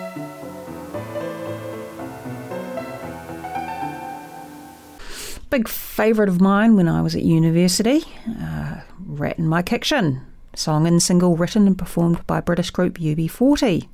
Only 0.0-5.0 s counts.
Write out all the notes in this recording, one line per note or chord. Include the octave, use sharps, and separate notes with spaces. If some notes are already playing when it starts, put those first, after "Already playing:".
Already playing: F#3 E5
D3
F#1
E2
A2 D5
D5
E3 C5
A2 C5
A3
C2
B2
F#3 C5
C2 E5
E2
E2
F#5
E2 G5
A5
D3 G5